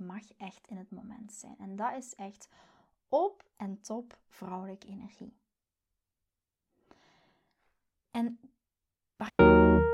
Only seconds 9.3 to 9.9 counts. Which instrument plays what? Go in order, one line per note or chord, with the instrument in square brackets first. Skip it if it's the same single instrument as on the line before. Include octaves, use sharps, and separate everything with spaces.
[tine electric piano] D#2 D#3 F#3 A#4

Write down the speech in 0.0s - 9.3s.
mag echt in het moment zijn. En dat is echt op en top vrouwelijke energie. En waar